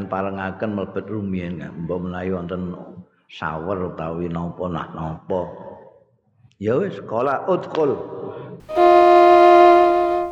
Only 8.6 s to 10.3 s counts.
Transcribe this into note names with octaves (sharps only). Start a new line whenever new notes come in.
F4 D#5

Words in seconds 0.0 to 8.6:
parengaken mlebet rumiyin, mbok menawi wonten sawer utawi napa nak napa. Ya wis, kala udkhul.